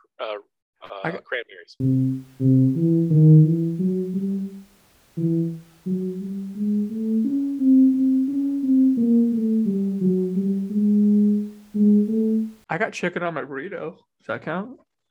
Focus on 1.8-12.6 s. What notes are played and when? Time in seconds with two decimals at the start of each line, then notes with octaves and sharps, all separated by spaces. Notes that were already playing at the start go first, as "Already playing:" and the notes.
Already playing: C3
2.40 C3
2.76 E3
3.10 D#3
3.44 E3
3.79 F#3
4.14 G3
5.17 E3
5.86 F#3
6.21 G3
6.56 G#3
6.90 A3
7.25 C#4
7.59 C4
7.94 C4
8.28 C#4
8.63 C4
8.97 A#3
9.32 A3
9.66 G3
10.01 F#3
10.36 G3
10.70 G#3
11.75 G#3
12.08 A3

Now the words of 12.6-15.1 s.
I got chicken on my burrito. Does that count?